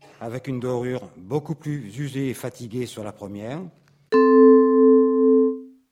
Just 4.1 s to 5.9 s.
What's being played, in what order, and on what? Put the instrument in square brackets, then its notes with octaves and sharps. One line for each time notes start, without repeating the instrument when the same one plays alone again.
[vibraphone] C4 A4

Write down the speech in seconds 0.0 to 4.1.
avec une dorure beaucoup plus usée et fatiguée sur la première,